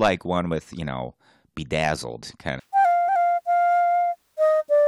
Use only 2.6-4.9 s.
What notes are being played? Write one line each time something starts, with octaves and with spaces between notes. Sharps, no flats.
G5
F5
G5
F5
F5
D#5
D5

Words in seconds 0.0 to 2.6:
like one with you know bedazzled kind